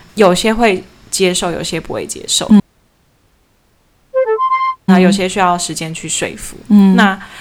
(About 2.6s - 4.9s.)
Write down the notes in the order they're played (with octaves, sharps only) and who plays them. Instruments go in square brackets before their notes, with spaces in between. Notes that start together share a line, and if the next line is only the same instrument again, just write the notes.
[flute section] C5
A4
C6
C6